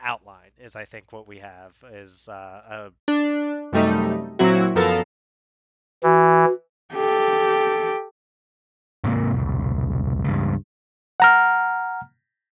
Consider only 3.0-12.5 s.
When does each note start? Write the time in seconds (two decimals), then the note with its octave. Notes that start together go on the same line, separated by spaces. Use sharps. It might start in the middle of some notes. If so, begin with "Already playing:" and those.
3.08 D4
3.73 F#2 C3 G3 A3 D#4
4.39 A#2 F#3 C4 E4 F#4
4.75 F#2 F3 B3 A4 A#4 F5
6.03 E3 F#4
6.94 G4 A4
9.04 G#2 C3 A#3
9.33 E1 C2
10.24 C#2 G2
11.20 F#5 A#5 F6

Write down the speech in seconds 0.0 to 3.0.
outline. Is I think what we have is uh, a